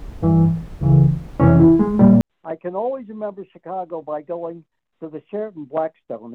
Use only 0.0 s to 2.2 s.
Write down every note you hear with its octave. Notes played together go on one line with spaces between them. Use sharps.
G2 E3
C#2 C#3 E3
F2 C3 E3 C#4
E4
G#3
A#2 G3